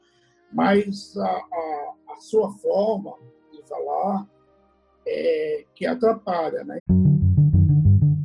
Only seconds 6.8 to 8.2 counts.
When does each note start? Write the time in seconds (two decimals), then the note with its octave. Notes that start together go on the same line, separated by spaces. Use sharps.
6.89 F#2 F#3
7.05 D3
7.22 F#2
7.37 D3
7.53 F#2 D#3
7.69 D3
7.85 G2
8.02 D3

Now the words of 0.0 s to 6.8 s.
Mas a, a, a sua forma de falar é que atrapalha, né?